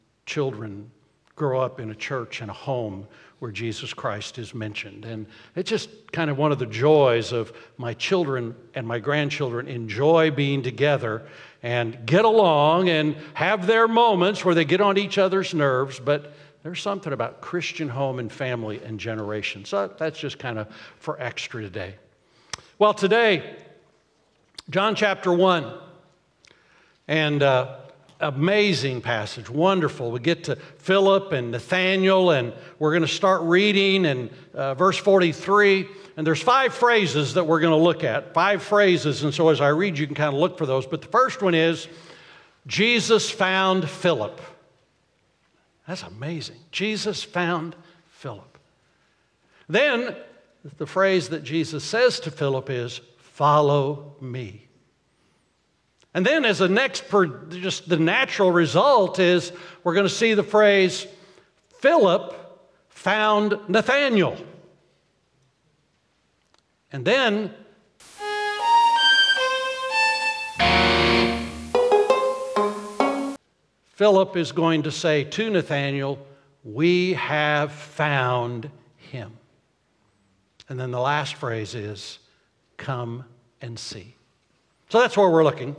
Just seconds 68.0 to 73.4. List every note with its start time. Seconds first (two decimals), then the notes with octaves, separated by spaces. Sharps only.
68.19 G#4
68.61 A#5
68.98 G6
69.39 C5
69.91 A5
70.60 D#2 A#2 F#3 F5
71.75 B4
71.92 G#4
72.10 C5
72.56 G#3
73.00 C#4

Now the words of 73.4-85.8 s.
Philip is going to say to Nathanael, We have found him. And then the last phrase is, Come and see. So that's where we're looking.